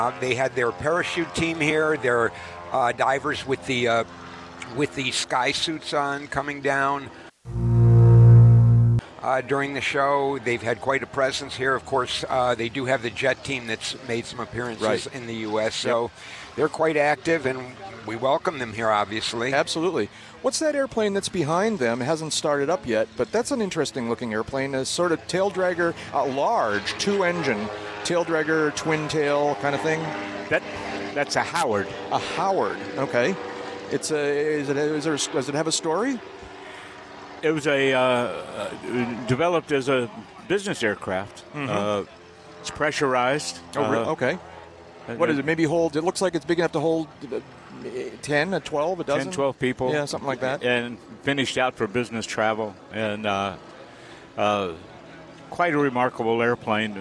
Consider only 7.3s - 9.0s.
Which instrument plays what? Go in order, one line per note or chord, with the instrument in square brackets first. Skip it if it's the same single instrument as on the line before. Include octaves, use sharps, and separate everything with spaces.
[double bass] A#1 A#2